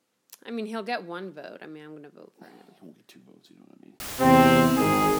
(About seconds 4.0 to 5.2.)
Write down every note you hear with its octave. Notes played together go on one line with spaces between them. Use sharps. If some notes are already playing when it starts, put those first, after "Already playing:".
E2 C3 C4
G#1 D#3 G#4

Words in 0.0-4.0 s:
I mean, he'll get one vote. I mean, I'm gonna vote for him He won't get two votes, you know what I mean?